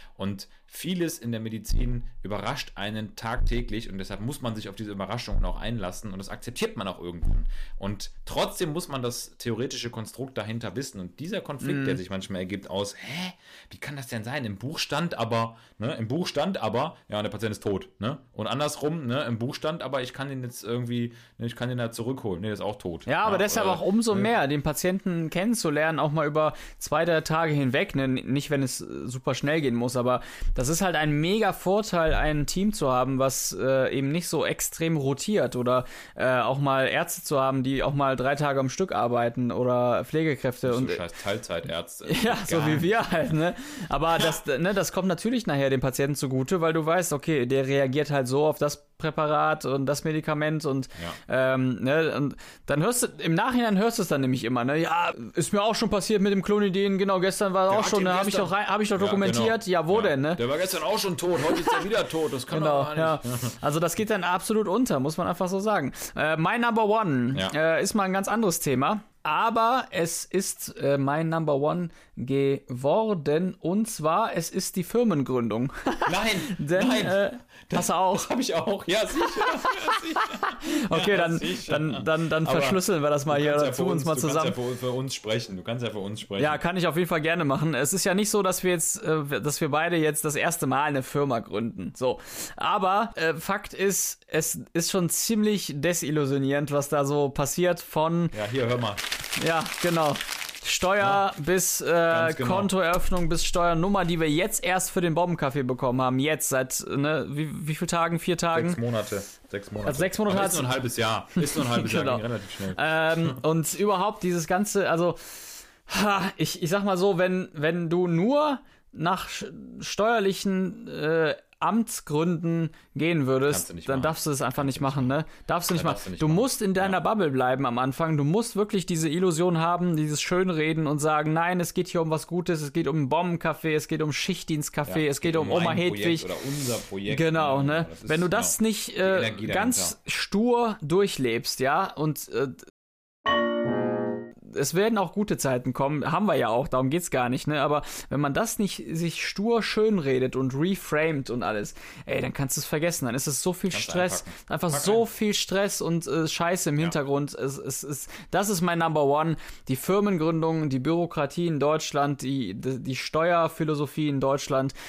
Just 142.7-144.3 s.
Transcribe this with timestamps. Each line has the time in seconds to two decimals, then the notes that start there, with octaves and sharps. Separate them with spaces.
143.26 A#3 D4 F4 C#6 A#6 F#7
143.64 G#2 B2